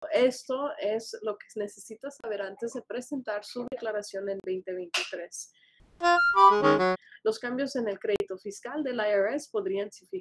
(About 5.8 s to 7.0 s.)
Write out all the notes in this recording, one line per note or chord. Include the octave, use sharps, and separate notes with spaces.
F4
F6
G4 B5 D6
G#3
D#3 G#3 C#4
F#3